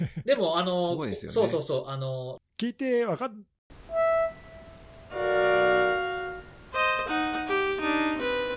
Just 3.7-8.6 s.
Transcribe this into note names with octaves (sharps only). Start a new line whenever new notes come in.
E5
B1 F#4 A#4 D5 F5
C5 D#5
D#4 F#5
G4
D4 D#4
C4 B4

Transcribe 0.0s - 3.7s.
でも、あの、すごいですよねそうそうそう、あの、聞いてわかん、